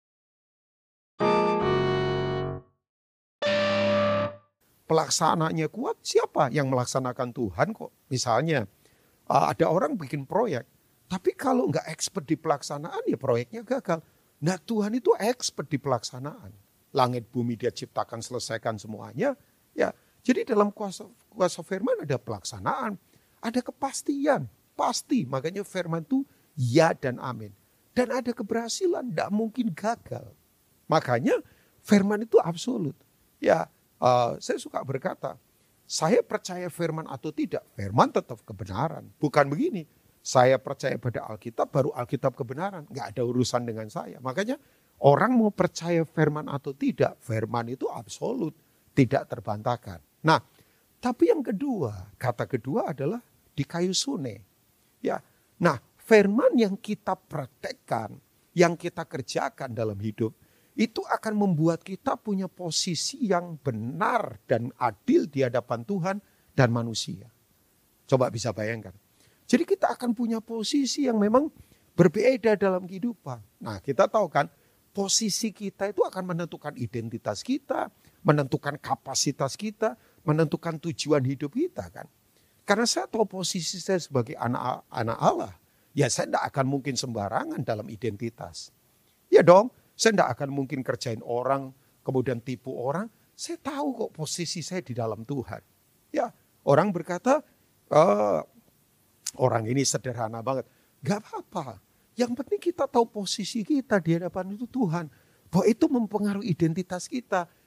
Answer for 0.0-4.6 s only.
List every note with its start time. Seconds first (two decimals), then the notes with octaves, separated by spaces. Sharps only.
1.20 F3 G#3 A#3 G#4 D#5 A5 D6
1.61 F#1 F#4 D6
3.43 G#2 D5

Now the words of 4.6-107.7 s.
Pelaksanaannya kuat, siapa yang melaksanakan Tuhan kok? Misalnya, uh, ada orang bikin proyek, tapi kalau nggak expert di pelaksanaan ya proyeknya gagal. Nah Tuhan itu expert di pelaksanaan. Langit bumi dia ciptakan selesaikan semuanya. Ya, jadi dalam kuasa kuasa firman ada pelaksanaan, ada kepastian, pasti. Makanya firman itu ya dan amin. Dan ada keberhasilan, tidak mungkin gagal. Makanya Firman itu absolut. Ya, uh, saya suka berkata, saya percaya firman atau tidak, firman tetap kebenaran. Bukan begini, saya percaya pada Alkitab, baru Alkitab kebenaran. Nggak ada urusan dengan saya. Makanya orang mau percaya firman atau tidak, firman itu absolut, tidak terbantahkan. Nah, tapi yang kedua, kata kedua adalah di kayu sune. Ya, nah firman yang kita praktekkan, yang kita kerjakan dalam hidup, itu akan membuat kita punya posisi yang benar dan adil di hadapan Tuhan dan manusia. Coba bisa bayangkan. Jadi kita akan punya posisi yang memang berbeda dalam kehidupan. Nah kita tahu kan posisi kita itu akan menentukan identitas kita, menentukan kapasitas kita, menentukan tujuan hidup kita kan. Karena saya tahu posisi saya sebagai anak anak Allah, ya saya tidak akan mungkin sembarangan dalam identitas. Ya dong, saya tidak akan mungkin kerjain orang, kemudian tipu orang. Saya tahu kok posisi saya di dalam Tuhan. Ya, orang berkata, e, orang ini sederhana banget. Gak apa-apa. Yang penting kita tahu posisi kita di hadapan itu Tuhan. Bahwa itu mempengaruhi identitas kita.